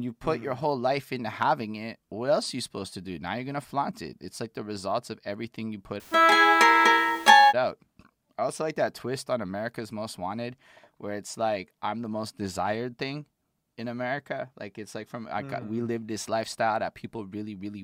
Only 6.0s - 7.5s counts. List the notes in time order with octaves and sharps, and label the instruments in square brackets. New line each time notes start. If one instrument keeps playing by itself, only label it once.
[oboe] E4 [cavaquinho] E5
[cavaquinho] G#4 G#5
A#4 C6
A#4
C#5 G#5 A5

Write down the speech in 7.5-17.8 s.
out. I also like that twist on America's Most Wanted, where it's like, I'm the most desired thing in America. Like it's like from I got we mm. live this lifestyle that people really really